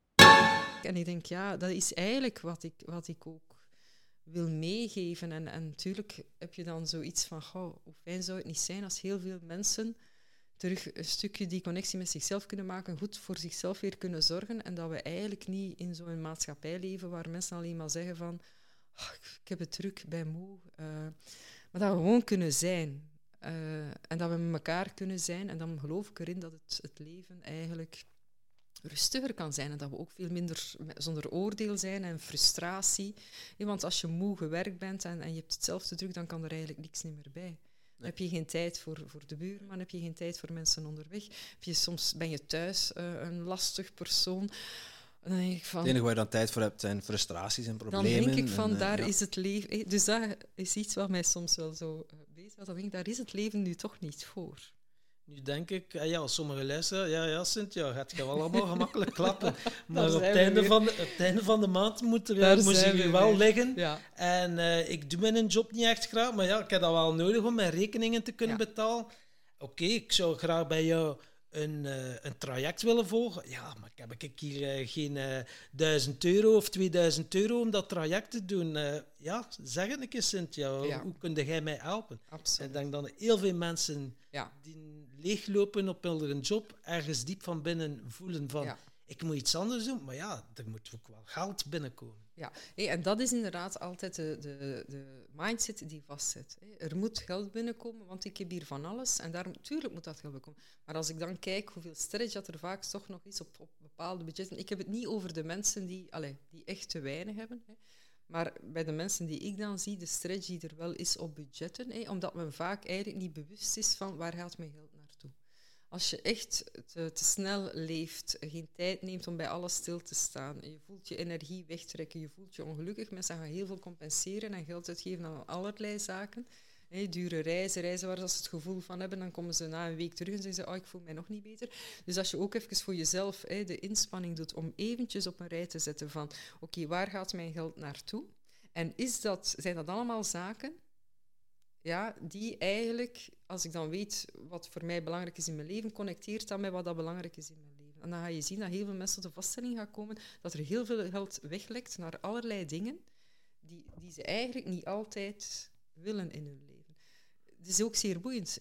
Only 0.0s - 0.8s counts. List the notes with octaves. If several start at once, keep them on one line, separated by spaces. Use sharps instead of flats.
C#5 A5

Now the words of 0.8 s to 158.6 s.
En ik denk, ja, dat is eigenlijk wat ik, wat ik ook wil meegeven. En, en natuurlijk heb je dan zoiets van, goh, hoe fijn zou het niet zijn als heel veel mensen terug een stukje die connectie met zichzelf kunnen maken, goed voor zichzelf weer kunnen zorgen. En dat we eigenlijk niet in zo'n maatschappij leven waar mensen alleen maar zeggen van, oh, ik heb het druk, bij moe. Uh, maar dat we gewoon kunnen zijn. Uh, en dat we met elkaar kunnen zijn. En dan geloof ik erin dat het, het leven eigenlijk rustiger kan zijn en dat we ook veel minder zonder oordeel zijn en frustratie. want als je moe gewerkt bent en, en je hebt hetzelfde druk, dan kan er eigenlijk niks meer bij. Dan heb je geen tijd voor, voor de buurman, heb je geen tijd voor mensen onderweg. Heb je, soms ben je thuis uh, een lastig persoon. Dan denk ik van, het enige waar je dan tijd voor hebt zijn frustraties en problemen. Dan denk ik van, en, daar ja. is het leven... Dus dat is iets wat mij soms wel zo uh, bezighoudt. Dan denk ik, daar is het leven nu toch niet voor. Nu denk ik, ah ja, sommige lessen, ja, ja, Cynthia, het gaat wel allemaal gemakkelijk klappen. Maar op het, einde van de, op het einde van de maand moet, er, moet je wel liggen. Ja. En uh, ik doe mijn job niet echt graag, maar ja, ik heb dat wel nodig om mijn rekeningen te kunnen ja. betalen. Oké, okay, ik zou graag bij jou een, uh, een traject willen volgen. Ja, maar heb ik hier uh, geen uh, 1000 euro of 2000 euro om dat traject te doen. ja, zeg het een keer, Cynthia. Ja. Hoe kun jij mij helpen? Absoluut. En ik denk dat heel veel mensen ja. die leeglopen op hun job ergens diep van binnen voelen van ik moet iets anders doen, maar ja, er moet ook wel geld binnenkomen. Ja, en dat is inderdaad altijd de, de, de mindset die vastzet. Er moet geld binnenkomen, want ik heb hier van alles en daar natuurlijk moet dat geld binnenkomen. Maar als ik dan kijk hoeveel stretch dat er vaak toch nog is op, op bepaalde budgetten. Ik heb het niet over de mensen die, allez, die echt te weinig hebben. Maar bij de mensen die ik dan zie, de stretch die er wel is op budgetten, omdat men vaak eigenlijk niet bewust is van waar gaat mijn geld. Als je echt te, te, snel leeft, geen tijd neemt om bij alles stil te staan, je voelt je energie wegtrekken, je voelt je ongelukkig, mensen gaan heel veel compenseren en geld uitgeven aan allerlei zaken. Dure reizen, reizen waar ze het gevoel van hebben, dan komen ze na een week terug en zeggen ze, oh, ik voel mij nog niet beter. Dus als je ook even voor jezelf de inspanning doet om eventjes op een rij te zetten van, oké, waar gaat mijn geld naartoe? En is dat, zijn dat allemaal zaken ja, die eigenlijk, als ik dan weet wat voor mij belangrijk is in mijn leven, connecteert dat met wat dat belangrijk is in mijn leven. En dan ga je zien dat heel veel mensen tot de vaststelling gaan komen dat er heel veel geld weglekt naar allerlei dingen die, die ze eigenlijk niet altijd willen in hun leven. Het is ook zeer boeiend.